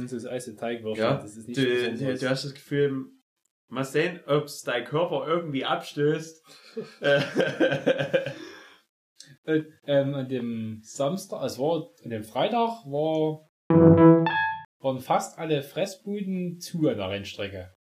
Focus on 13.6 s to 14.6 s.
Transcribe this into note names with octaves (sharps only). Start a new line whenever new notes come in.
F#2 E3
E3 E4
A5 G#6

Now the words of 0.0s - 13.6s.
sind so das Eis Teigwürsteln. ja, das ist nicht du, du, du hast das Gefühl, mal sehen, ob's dein Körper irgendwie abstößt. Und, ähm, an dem Samstag, es war, an dem Freitag war,